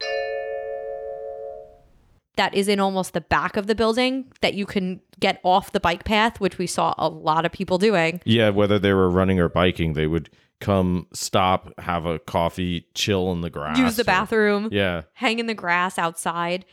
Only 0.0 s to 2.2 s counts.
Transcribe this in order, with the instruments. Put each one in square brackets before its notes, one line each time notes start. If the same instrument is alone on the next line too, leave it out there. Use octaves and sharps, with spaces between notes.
[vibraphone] A4 C#5 D#5 F5